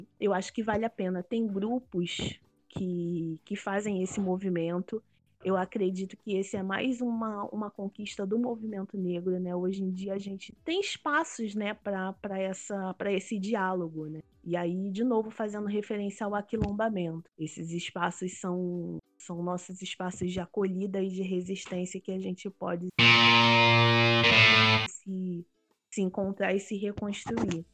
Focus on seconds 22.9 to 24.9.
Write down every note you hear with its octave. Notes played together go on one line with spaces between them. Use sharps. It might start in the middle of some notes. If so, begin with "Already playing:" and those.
A#2
A#2
A2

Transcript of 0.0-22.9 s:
eu acho que vale a pena. Tem grupos que, que fazem esse movimento. Eu acredito que esse é mais uma, uma conquista do movimento negro, né? Hoje em dia a gente tem espaços, né, para essa para esse diálogo, né? E aí, de novo, fazendo referência ao aquilombamento. Esses espaços são são nossos espaços de acolhida e de resistência que a gente pode